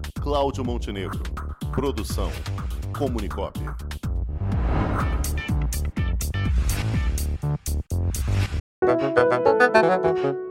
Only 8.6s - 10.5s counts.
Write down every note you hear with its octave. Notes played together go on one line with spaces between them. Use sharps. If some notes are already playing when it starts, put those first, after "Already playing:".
F#4
B2 E4
C#3
B2 B4
B2
C#4 A4
B3
A3 F#4
E3
F#3
E3 F#4
C#3